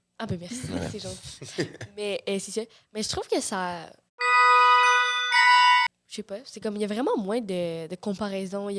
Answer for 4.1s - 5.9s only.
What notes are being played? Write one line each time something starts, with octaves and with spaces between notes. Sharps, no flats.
B4 D#6 B6
F#6
A#5 B5 B6 C#7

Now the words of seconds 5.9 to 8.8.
Je sais pas, c'est comme il y a vraiment moins de, de comparaison, il y